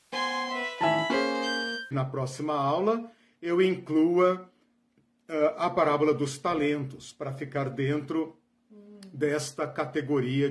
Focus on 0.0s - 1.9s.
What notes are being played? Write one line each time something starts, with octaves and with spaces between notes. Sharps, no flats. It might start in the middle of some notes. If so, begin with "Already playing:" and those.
B3 C5 G#5 C6
B4 E5
A2 D#3 E3 E5 G#5 A5 B5
A#3 C#4 G#4 C5
G6